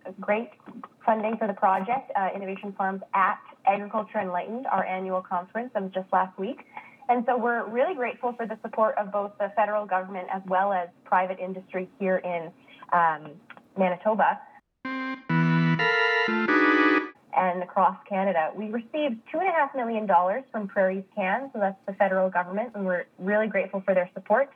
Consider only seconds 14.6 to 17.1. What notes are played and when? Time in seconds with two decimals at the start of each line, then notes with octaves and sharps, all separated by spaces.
14.85 C4
15.30 E3 B3
15.79 A4 A#4 F5 B5
16.28 A3 F4
16.48 D4 D#4 F#4 G#4 B4